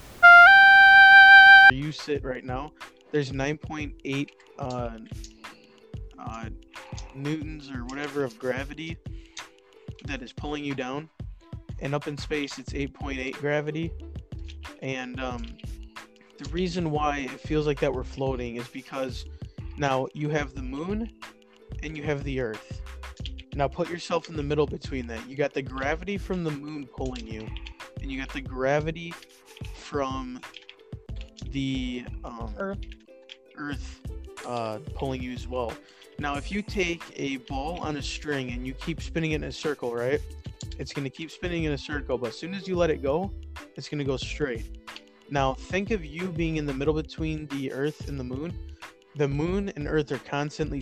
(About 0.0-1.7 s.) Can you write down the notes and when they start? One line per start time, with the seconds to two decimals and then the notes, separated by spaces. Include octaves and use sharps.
0.23 F5
0.47 G5